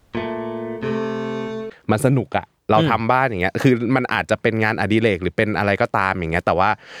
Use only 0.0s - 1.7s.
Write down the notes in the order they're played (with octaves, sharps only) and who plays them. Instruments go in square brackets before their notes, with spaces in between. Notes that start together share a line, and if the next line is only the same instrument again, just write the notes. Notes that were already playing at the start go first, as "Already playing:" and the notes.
[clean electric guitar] A#2 A3
[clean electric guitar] C3 [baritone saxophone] A3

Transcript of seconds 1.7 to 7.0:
มันสนุกอะ เราทำบ้านอย่างเงี้ย คือมันอาจจะเป็นงานอดิเรกหรือเป็นอะไรก็ตามอย่างเงี้ย แต่ว่า